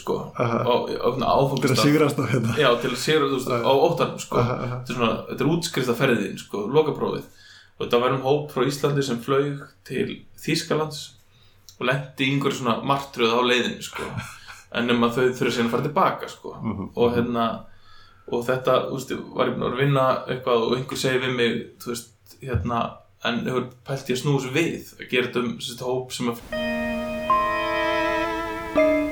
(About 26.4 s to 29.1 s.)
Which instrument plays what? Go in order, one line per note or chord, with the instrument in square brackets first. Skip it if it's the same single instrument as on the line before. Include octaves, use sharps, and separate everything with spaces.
[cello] A#3 [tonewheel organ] D#5
[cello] E4 A4 [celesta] C6
[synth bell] D4 D#5 C7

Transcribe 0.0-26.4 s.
sko Aha. á, á, á til að sigrast á hérna. Já, til að sigra, þú veist, á óttanum sko. Þetta er svona, þetta er útskrift af ferðin sko, lokaprófið. Og þetta var um hóp frá Íslandi sem flaug til Þýskalands og lendi í einhverju svona martröð á leiðinu sko. En um að þau þurfa síðan að fara tilbaka sko. Mhm. og hérna og þetta, þú veist, var ég búin að vinna eitthvað og einhver segi við mig þú veist, hérna, en hefur pælt ég að þessu við, að gera þetta um sérst, hóp sem að